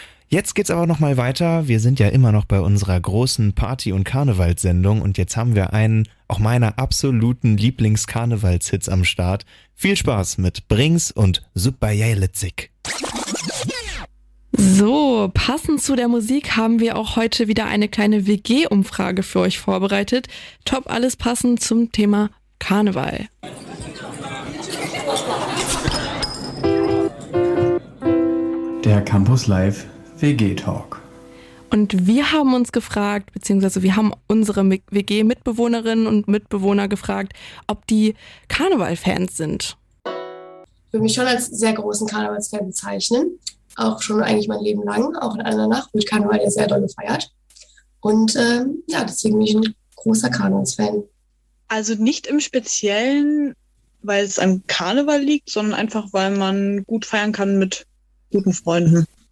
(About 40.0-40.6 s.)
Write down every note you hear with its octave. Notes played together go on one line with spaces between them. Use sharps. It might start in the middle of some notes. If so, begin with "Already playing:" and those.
E3 C#4 E4 F#4 B4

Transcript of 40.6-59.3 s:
Ich würde mich schon als sehr großen Karnevalsfan bezeichnen. Auch schon eigentlich mein Leben lang. Auch in einer Nacht wird Karneval ja sehr doll gefeiert. Und ähm, ja, deswegen bin ich ein großer Karnevalsfan. Also nicht im Speziellen, weil es am Karneval liegt, sondern einfach, weil man gut feiern kann mit guten Freunden.